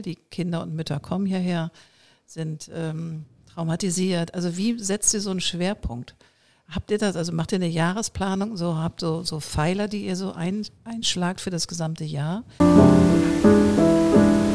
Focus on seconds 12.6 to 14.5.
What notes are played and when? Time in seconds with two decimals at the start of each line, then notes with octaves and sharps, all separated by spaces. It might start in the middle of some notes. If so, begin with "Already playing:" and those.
Already playing: F2 D4
12.76 C3 G#3
13.10 E3
13.43 G#3 D4 G#4
13.77 E3 E4
14.12 G#3 D4 G#4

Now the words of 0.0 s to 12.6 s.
Die Kinder und Mütter kommen hierher sind ähm, traumatisiert. Also wie setzt ihr so einen Schwerpunkt? Habt ihr das, also macht ihr eine Jahresplanung, so habt so, so Pfeiler, die ihr so ein, einschlagt für das gesamte Jahr,